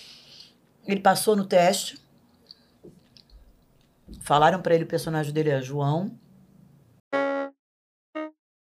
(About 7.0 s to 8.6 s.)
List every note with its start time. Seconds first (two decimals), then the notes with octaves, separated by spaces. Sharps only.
7.13 C#4
8.15 D#4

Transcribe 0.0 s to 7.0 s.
Ele passou no teste. Falaram para ele o personagem dele é João.